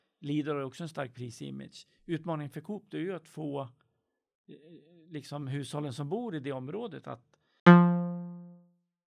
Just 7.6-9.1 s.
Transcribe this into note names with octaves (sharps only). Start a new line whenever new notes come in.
F3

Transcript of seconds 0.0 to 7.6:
Lidl har också en stark prisimage. Utmaningen för Coop det är ju att få eh, liksom hushållen som bor i det området att